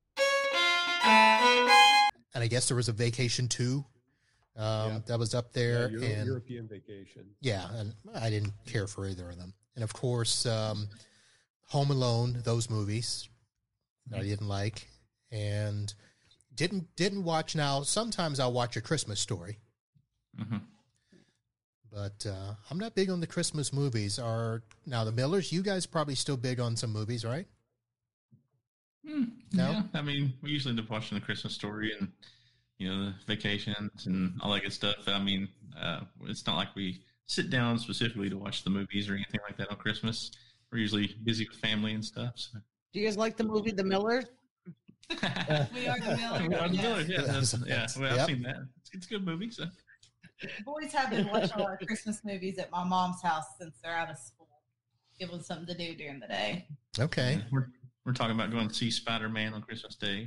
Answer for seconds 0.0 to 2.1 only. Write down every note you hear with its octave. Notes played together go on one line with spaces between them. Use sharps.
C#5
F4
A3 B5
B3 B5
G#5 C6